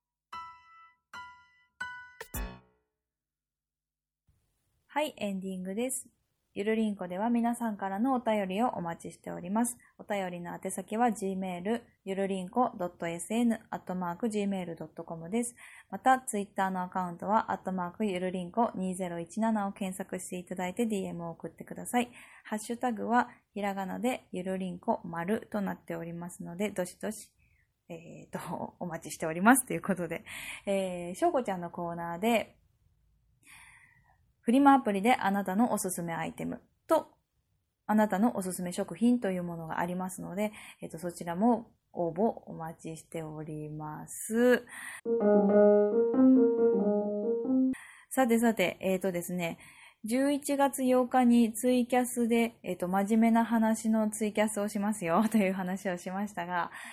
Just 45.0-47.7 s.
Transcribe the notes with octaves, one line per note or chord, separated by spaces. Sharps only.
A#3
G#3
G3
G#3
A#3
C4
A#3
A#3
G3
G#3
G#3
A#3
C4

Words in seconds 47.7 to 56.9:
さてさて、えっ、ー、とですね、11月8日にツイキャスで、えっ、ー、と、真面目な話のツイキャスをしますよ という話をしましたが、